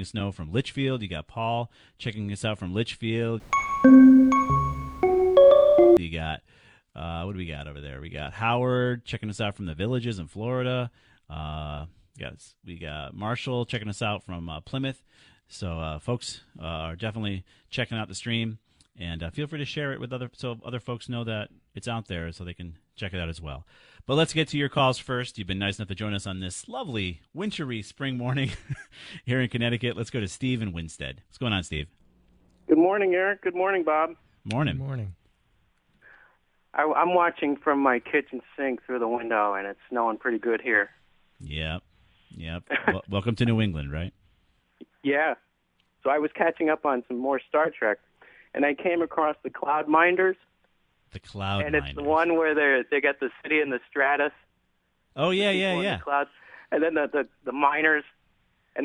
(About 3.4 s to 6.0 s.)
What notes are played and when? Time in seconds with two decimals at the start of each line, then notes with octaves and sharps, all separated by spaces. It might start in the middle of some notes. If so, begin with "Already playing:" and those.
3.53 C#6
3.84 C4
4.32 C#6
4.50 C#2
5.03 F#4
5.37 C#5
5.51 D5
5.78 F4